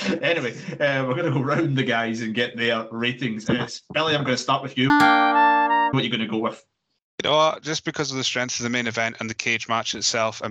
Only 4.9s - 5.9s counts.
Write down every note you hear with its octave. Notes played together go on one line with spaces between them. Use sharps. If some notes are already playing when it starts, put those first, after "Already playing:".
Already playing: D4
A#3 G5
A5
A#5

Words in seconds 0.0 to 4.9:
anyway, uh, we're going to go round the guys and get their ratings. Uh, Billy, I'm going to start with you.